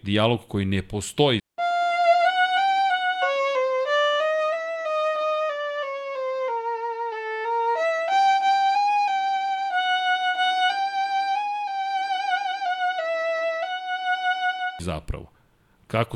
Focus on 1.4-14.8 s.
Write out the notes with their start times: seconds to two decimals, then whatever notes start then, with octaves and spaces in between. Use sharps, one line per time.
1.60 F5
2.25 F#5
2.57 G5
2.90 F#5
3.22 C#5
3.55 C5
3.87 D5
4.20 D#5
4.52 E5
4.85 D#5
5.18 D#5
5.50 D5
5.83 C#5
6.15 C5
6.48 A#4
7.12 A4
7.45 A#4
7.77 E5
8.10 G5
8.43 G5
8.75 G#5
9.08 G5
9.73 F#5
10.37 F#5
10.70 G5
11.35 G#5
11.68 G5
12.66 F#5
12.98 E5
13.63 F#5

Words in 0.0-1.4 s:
dijalog koji ne postoji